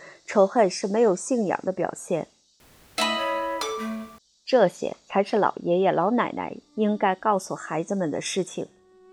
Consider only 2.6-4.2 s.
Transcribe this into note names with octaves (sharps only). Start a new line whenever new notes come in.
A3 E4 D#5 B5
C#5
A4 D6
A3